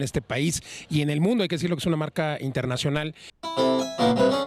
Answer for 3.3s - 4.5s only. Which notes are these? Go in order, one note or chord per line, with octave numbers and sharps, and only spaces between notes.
E4
C3 E4 A4
E5 G#5
A#2 C#3 A#3 B3 D#4 E4
G2 C3 B4
D3 C#4 G#4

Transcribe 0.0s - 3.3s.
este país y en el mundo? Hay que decirlo que es una marca internacional,